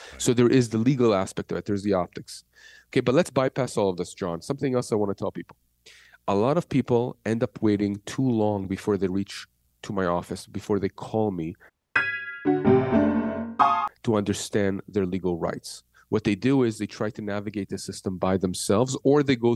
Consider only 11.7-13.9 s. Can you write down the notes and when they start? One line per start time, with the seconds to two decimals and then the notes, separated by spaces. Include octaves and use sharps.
11.96 F6 G#6 B6 D#7
12.45 D3 F#4
12.65 A1 C3 G4
12.92 F#1 A3 D4
13.59 F5 G#5 A5 C6 C#6 D#6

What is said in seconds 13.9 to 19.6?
to understand their legal rights. What they do is they try to navigate the system by themselves, or they go